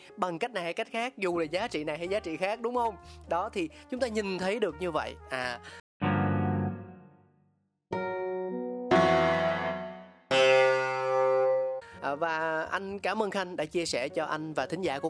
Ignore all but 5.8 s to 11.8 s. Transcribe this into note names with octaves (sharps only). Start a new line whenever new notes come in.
G2 D3 F3 F#3 A#3 C#4
F#3 A#4
B3
F2 E3 F#3 F#4 E5
C3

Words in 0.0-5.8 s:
Bằng cách này hay cách khác dù là giá trị này hay giá trị khác đúng không? Đó thì chúng ta nhìn thấy được như vậy. À,